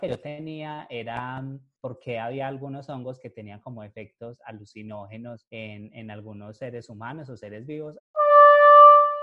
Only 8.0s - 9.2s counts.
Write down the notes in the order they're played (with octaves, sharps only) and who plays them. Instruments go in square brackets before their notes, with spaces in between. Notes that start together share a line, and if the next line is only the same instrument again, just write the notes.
[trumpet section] D5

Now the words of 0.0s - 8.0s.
que yo tenía era mm, por qué había algunos hongos que tenían como efectos alucinógenos en, en, algunos seres humanos o seres vivos